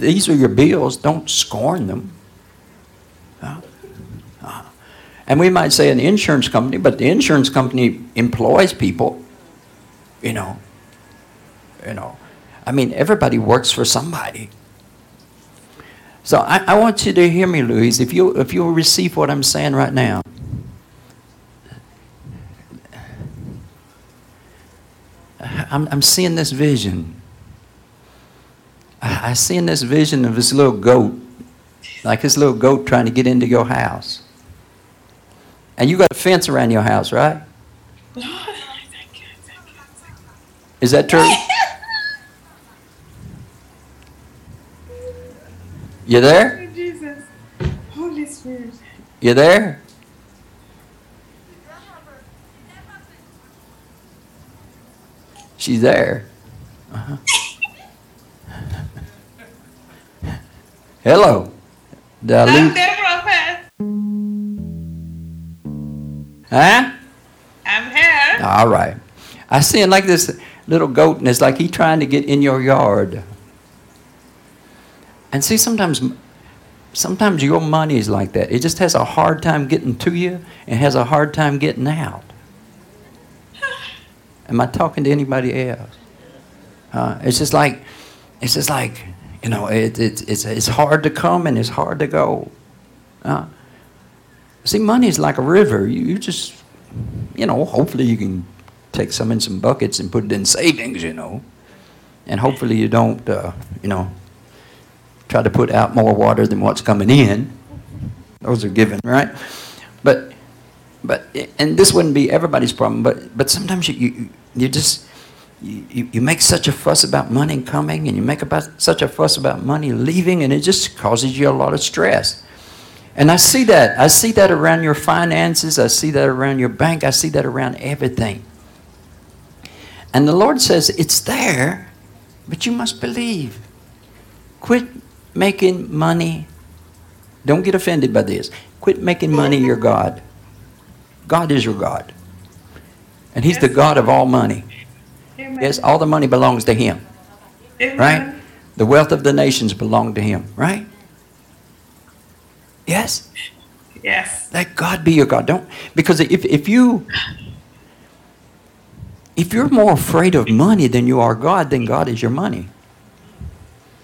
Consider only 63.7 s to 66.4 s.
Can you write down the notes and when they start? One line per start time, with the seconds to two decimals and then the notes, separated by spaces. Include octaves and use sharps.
63.80 G#3
64.58 E2
65.65 D2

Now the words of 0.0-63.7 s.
these are your bills, don't scorn them. Uh, uh. And we might say an insurance company, but the insurance company employs people. You know. You know. I mean, everybody works for somebody. So I, I want you to hear me, Louise. If you if you receive what I'm saying right now, I'm, I'm seeing this vision. I, I seeing this vision of this little goat, like this little goat trying to get into your house. And you got a fence around your house, right? Is that true? You there? You there? She's there. Uh-huh. Hello. I I'm leave? there, Prophet.